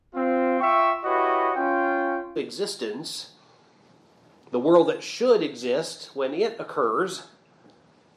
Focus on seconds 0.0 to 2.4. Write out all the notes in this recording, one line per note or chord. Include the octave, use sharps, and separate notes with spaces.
C4 F4
F4 E5 G5 C#6
E4 F#4 G4 B4 C#5 D#5
C#4 F4 G5